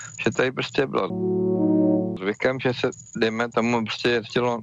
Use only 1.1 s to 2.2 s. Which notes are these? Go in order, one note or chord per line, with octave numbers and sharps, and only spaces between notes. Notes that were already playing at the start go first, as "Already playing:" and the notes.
Already playing: A2 F#3
F#4
D#4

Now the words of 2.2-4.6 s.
zvykem, že se, dejme tomu, prostě jezdilo